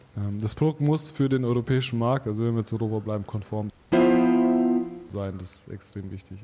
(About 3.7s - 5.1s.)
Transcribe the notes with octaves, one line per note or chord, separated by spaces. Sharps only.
F3 B3 E4 F4 C5 E5